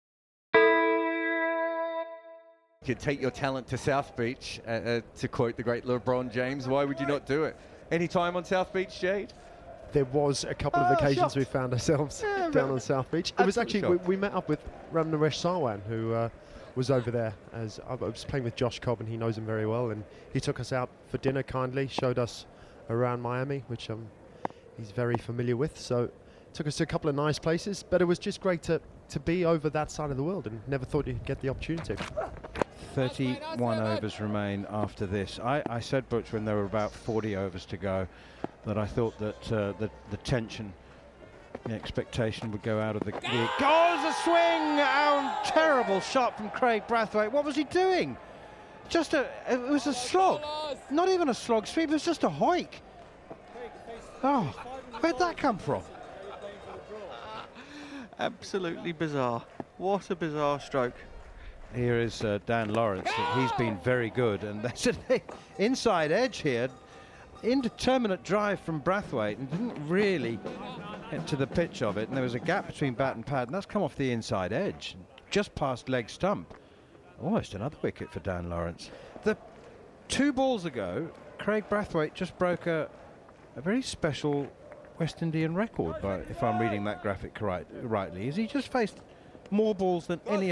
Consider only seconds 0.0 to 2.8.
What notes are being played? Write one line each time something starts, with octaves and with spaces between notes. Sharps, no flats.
E4 A4 B5 D#6